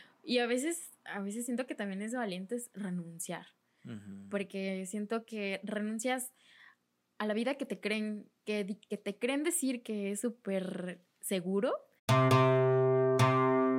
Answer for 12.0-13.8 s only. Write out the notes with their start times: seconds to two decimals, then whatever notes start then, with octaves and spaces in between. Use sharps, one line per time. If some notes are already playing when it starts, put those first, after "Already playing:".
12.09 C3
12.31 C3
13.19 C3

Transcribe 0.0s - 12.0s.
y a veces a veces siento que también es de valientes renunciar porque siento que renuncias a la vida que te creen que, que te creen decir que es súper seguro